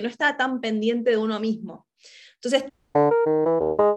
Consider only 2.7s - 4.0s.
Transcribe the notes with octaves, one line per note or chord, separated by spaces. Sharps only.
D3
A#4
D#3
E3
D#2
G#3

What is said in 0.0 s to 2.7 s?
no estaba tan pendiente de uno mismo. Entonces